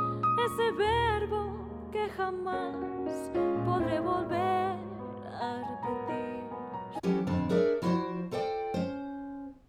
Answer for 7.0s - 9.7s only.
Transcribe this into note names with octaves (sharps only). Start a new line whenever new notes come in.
E3 F#3 C#4 G4 A4
F2 A2 D3 C4 A5
D4 G#4 A#4 C#5 D5 E5
F3 E4 F#4 A#4 C5 D5
F4 A4 C5 D5 G5
C#4 C5